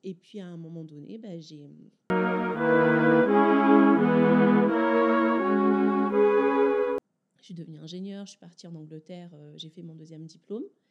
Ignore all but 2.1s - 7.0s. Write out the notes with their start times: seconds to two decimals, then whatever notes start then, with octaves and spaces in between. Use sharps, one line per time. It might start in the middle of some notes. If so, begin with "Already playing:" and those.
Already playing: F#3 A#3 D#4 A#4
2.56 D#3 A#3 E4 B4
3.27 G#3 C#4 E4 G#4
3.99 E3 G#3 B3
4.70 A#3 E4 A#4 C#5
5.42 G#3 C#4 F#4
6.12 C#4 G#4 B4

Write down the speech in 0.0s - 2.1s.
Et puis, à un moment donné, ben, j'ai,